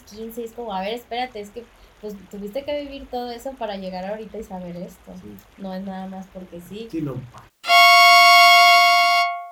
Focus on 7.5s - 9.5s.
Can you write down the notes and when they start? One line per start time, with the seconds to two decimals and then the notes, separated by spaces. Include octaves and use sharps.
7.67 F5 C#6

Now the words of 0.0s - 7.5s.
15? Es como, a ver, espérate, es que pues tuviste que vivir todo eso para llegar ahorita y saber esto. No es nada más porque sí. Sí, no,